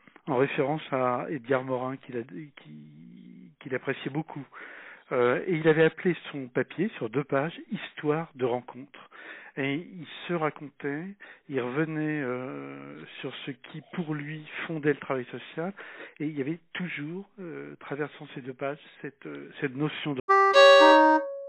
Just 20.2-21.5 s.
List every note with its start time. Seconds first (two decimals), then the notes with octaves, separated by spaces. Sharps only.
20.29 G4
20.54 G4 C#5
20.80 D#4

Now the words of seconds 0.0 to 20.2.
en référence à Edgar Morin, qu'il qui- qu'il appréciait beaucoup. Euh, et il avait appelé son papier sur deux pages Histoire de rencontre. Et il se racontait, il revenait euh, sur ce qui pour lui fondait le travail social, et il y avait toujours, euh, traversant ces deux pages, cette, euh, cette notion de